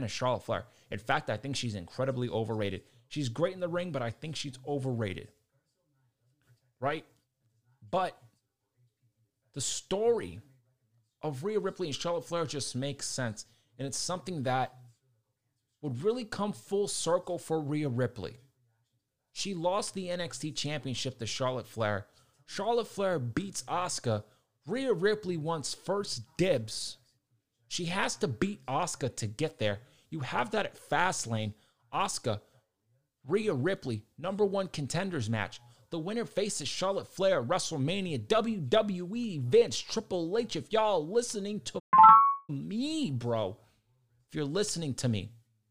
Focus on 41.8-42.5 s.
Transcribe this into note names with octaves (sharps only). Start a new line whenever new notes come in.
C6
A5
E6
C#6